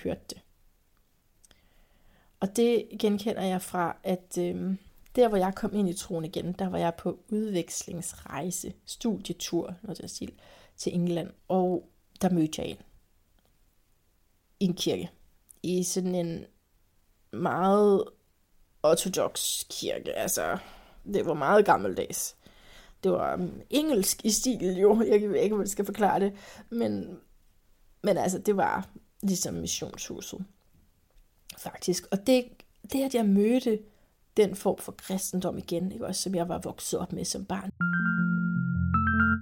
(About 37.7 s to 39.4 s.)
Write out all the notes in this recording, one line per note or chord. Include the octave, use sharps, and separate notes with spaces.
F3 F6
G6
A3
F6
F3
F3
C3
F2
A3 E6
G6
A3
F6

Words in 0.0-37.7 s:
hørte det. Og det genkender jeg fra, at øh, der hvor jeg kom ind i troen igen, der var jeg på udvekslingsrejse, studietur, noget der stil, til England. Og der mødte jeg en. I en kirke. I sådan en meget ortodox kirke. Altså, det var meget gammeldags det var um, engelsk i stil jo, jeg ved ikke, hvordan jeg skal forklare det, men, men altså, det var ligesom missionshuset, faktisk. Og det, det at jeg mødte den form for kristendom igen, ikke, også, som jeg var vokset op med som barn,